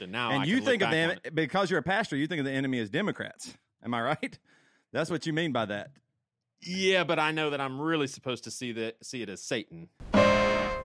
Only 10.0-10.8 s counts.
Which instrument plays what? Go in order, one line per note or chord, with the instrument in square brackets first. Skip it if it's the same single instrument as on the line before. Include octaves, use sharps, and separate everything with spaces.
[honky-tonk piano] A#1 G#2 [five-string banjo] G#3 D4 D5 [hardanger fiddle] C5